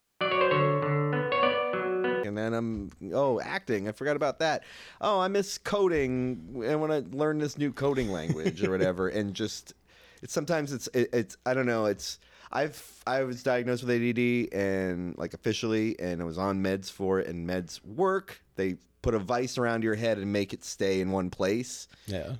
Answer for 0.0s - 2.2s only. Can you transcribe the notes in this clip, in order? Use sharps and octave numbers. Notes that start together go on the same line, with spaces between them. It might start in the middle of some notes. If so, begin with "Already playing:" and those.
F#3 D5
C#5
C5
D3 C#5
D3
B3
C#5
B3 D5
F#3
B3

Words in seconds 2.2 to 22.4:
and then I'm, oh, acting. I forgot about that. Oh, I miss coding. I want to learn this new coding language or whatever, and just, it's sometimes it's it, it's I don't know. It's I've I was diagnosed with ADD and like officially, and I was on meds for it, and meds work. They put a vice around your head and make it stay in one place yeah,